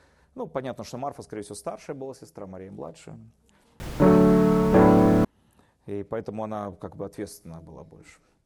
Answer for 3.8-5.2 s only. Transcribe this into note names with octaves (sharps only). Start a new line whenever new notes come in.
D3 F#3 A3
A2 F#3 B3 D4 A4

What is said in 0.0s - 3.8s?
Ну, понятно, что Марфа, скорее всего, старшая была сестра, Мария младшая.